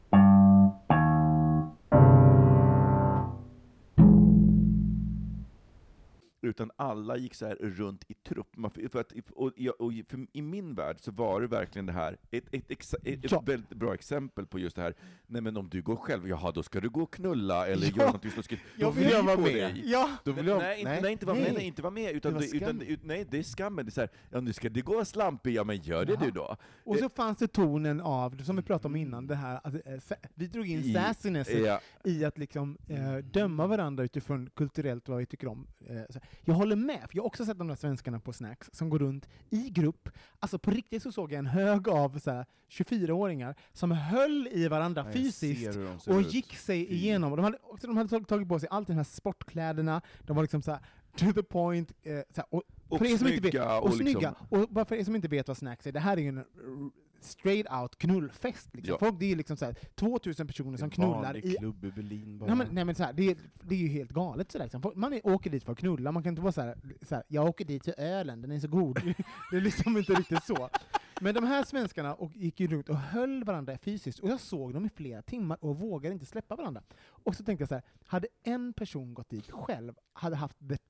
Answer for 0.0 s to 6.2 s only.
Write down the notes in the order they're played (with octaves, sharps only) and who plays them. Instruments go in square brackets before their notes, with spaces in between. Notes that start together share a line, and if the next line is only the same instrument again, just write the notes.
[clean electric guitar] G2
D#2
[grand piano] G1 C2 G2 C#3
[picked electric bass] A#1 E3 F#3 G#3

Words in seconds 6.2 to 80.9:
utan alla gick så här runt i trupp. Man- För att, och, jag- och för, I min värld så var det verkligen det här, ett, ett, exa- ett, Ja. väldigt bra exempel på just det här, nej men om du går själv, jaha då ska du gå och knulla eller Ja. göra någonting. Jag då vill flyr vara med. dig. Ja! Då vill jag, nej, inte, nej, inte vara med, Nej. nej, inte vara med, utan, Det var det utan, ut, nej, det är skammen. Det är så här, ja, nu ska det gå slampig, ja men gör det Jaha. du då. Och så fanns det tonen av, som vi pratade om innan, det här att eh, vi drog in I- sassiness Ja. i att liksom eh, döma varandra utifrån kulturellt vad vi tycker om. Eh, så. Jag håller med, för jag har också sett de där svenskarna på Snacks som går runt i grupp. Alltså på riktigt så såg jag en hög av så här, 24-åringar som höll i varandra fysiskt och ut. gick sig Fy. igenom. De hade, de hade tag- tagit på sig allt de här sportkläderna, de var liksom så här, to the point, eh, så här, och, Och för som inte vet, snygga, och, och liksom- snygga. Och bara för er som inte vet vad Snacks är, det här är ju en straight out knullfest. Liksom. Ja. Folk, det är liksom så här, 2000 personer som knullar i klubb i Berlin bara. Nej men, nej, men så här, det, är, det är ju helt galet sådär. Liksom. Folk- Man är, åker dit för att knulla, man kan inte vara så här, så här, jag åker dit för ölen, den är så god. det är liksom inte riktigt så. Men de här svenskarna och gick ju runt och höll varandra fysiskt, och jag såg dem i flera timmar och vågade inte släppa varandra. Och så tänkte jag så här, hade en person gått dit själv, hade haft the